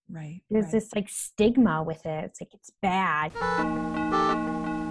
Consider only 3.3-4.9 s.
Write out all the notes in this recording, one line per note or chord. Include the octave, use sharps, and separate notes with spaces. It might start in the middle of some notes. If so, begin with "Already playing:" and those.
A#4
F3 A4 B4
A#3 D#4
F3
A#3 D#4
F3 G4 A4
A#3 D#4
F3
A#3 D#4